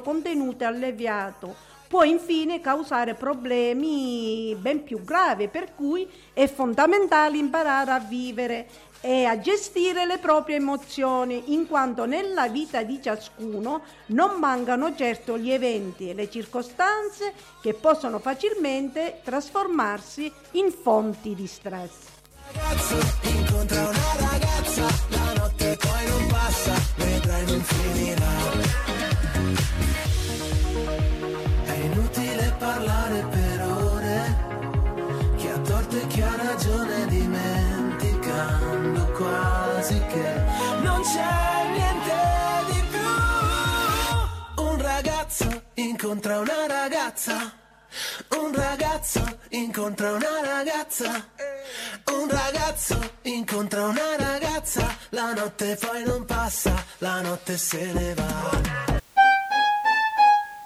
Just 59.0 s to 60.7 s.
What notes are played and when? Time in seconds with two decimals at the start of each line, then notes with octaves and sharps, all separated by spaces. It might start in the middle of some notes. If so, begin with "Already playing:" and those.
59.17 G5
59.51 G#5
59.85 A5
60.17 G#5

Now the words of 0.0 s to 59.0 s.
contenuto e alleviato. Può infine causare problemi ben più gravi, per cui è fondamentale imparare a vivere e a gestire le proprie emozioni, in quanto nella vita di ciascuno non mancano certo gli eventi e le circostanze che possono facilmente trasformarsi in fonti di stress. Ragazzo incontra una ragazza, la notte poi non passa, vedrai non finirà. Incontra una ragazza. Un ragazzo incontra una ragazza. Un ragazzo incontra una ragazza. La notte poi non passa, la notte se ne va.